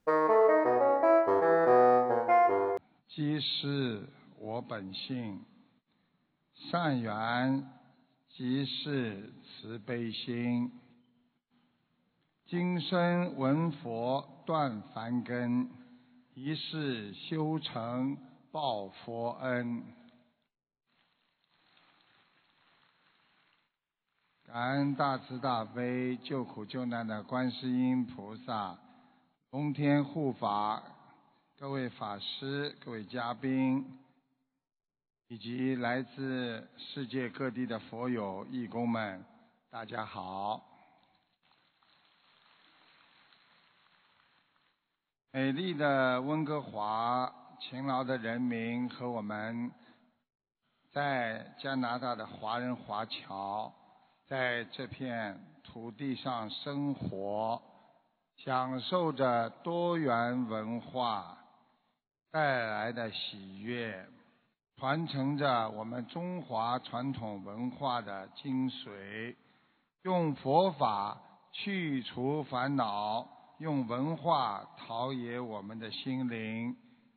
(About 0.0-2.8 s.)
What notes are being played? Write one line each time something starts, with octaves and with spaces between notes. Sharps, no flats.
D#3
A3
D#4
B2
C#4
E4
G2
E3
B2
A#2
F4
G2